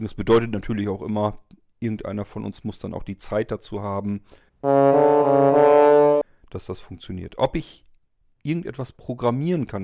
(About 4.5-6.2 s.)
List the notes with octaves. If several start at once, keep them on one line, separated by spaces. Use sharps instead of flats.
C#3
D3
C#3
D3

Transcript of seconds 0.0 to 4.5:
Das bedeutet natürlich auch immer, irgendeiner von uns muss dann auch die Zeit dazu haben,